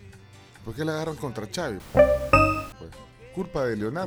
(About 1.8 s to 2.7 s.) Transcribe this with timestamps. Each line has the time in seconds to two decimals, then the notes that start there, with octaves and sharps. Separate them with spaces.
1.95 C2 C4 D5
2.33 G1 C#4 D#4 D#6 E7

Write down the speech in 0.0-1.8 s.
¿Por qué le agarran contra Xavi?